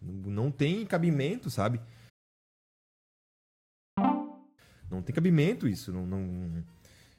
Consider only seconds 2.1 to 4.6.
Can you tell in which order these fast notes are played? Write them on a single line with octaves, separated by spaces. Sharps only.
G3 A#3 C4 D4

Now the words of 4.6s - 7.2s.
Não tem cabimento isso. Não, não...